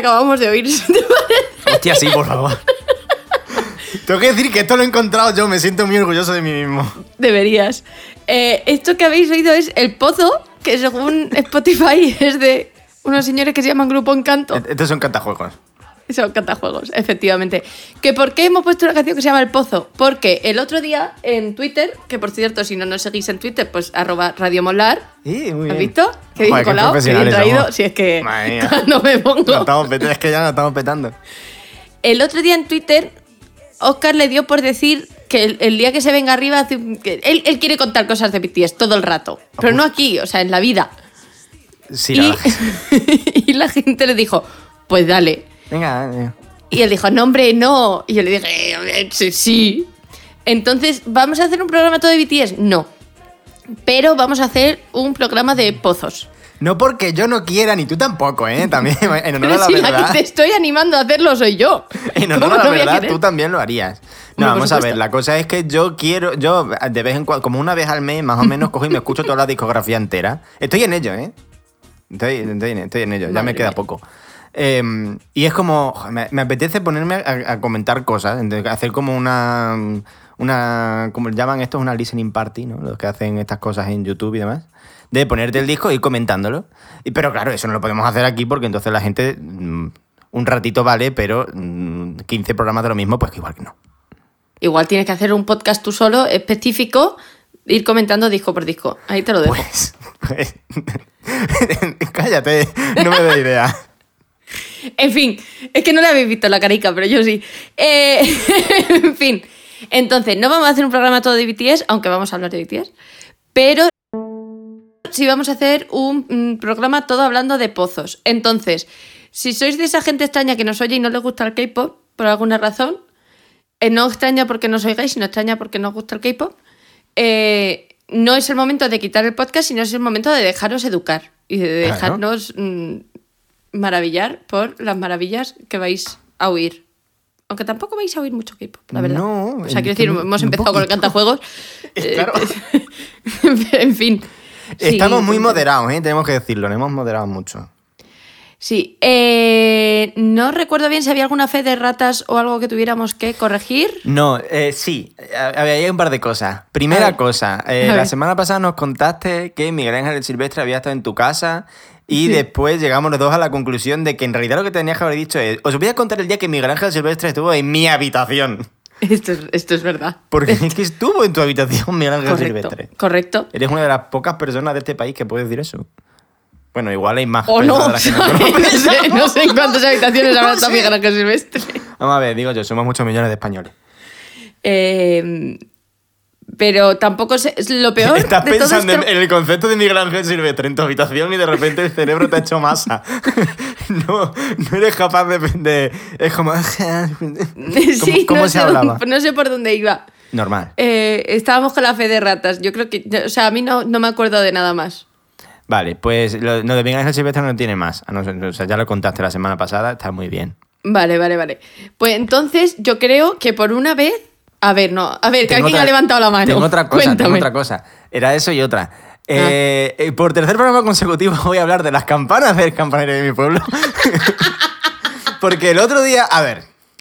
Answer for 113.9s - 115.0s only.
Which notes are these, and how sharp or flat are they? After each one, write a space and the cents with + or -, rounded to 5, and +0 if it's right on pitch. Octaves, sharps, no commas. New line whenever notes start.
A3 +5